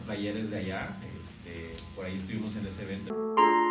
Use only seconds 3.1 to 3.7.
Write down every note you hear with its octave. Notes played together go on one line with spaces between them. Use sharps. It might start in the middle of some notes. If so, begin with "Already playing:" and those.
Already playing: A3 F#4 A4
D4 F4 G#4 A#5 C6